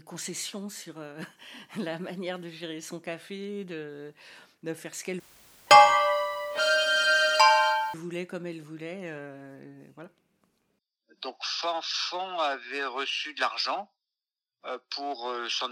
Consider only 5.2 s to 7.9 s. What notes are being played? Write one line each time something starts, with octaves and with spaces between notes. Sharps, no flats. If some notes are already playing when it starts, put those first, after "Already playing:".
D5 G#5 A#5 B5 C#6 D6 C7
D#5 F6 G6
A5 C6